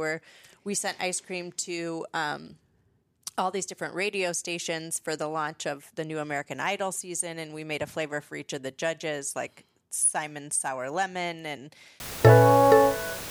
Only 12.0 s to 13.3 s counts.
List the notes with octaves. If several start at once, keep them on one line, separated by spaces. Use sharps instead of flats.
A#2 C#4 A4 B4 C#5 E5
A4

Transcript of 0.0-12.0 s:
were, we sent ice cream to, um, all these different radio stations for the launch of the new American Idol season, and we made a flavor for each of the judges, like Simon Sour Lemon and